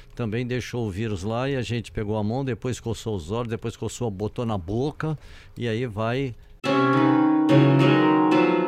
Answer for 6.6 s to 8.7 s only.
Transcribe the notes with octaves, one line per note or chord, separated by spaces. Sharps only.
C3 C#4 D5 E5
D#3 B4
C#3 E3 F#3
D#3 F#3 G#3 A#4
F3 F#3 B3 E5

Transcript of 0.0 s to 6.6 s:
também deixou o vírus lá e a gente pegou a mão, depois coçou os olhos, depois coçou, botou na boca e aí vai